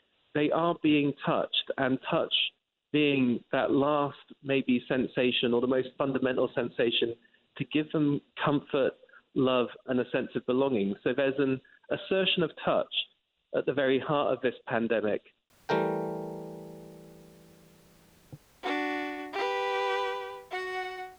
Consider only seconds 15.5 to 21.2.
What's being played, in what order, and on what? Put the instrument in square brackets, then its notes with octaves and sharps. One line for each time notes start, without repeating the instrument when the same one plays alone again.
[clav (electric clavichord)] E3 G3 A3 A#4 G5
[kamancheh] D4 F#4
G4 B4
F#4 F#5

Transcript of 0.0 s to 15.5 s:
they are being touched, and touch being that last maybe sensation or the most fundamental sensation to give them comfort, love, and a sense of belonging. So there's an assertion of touch at the very heart of this pandemic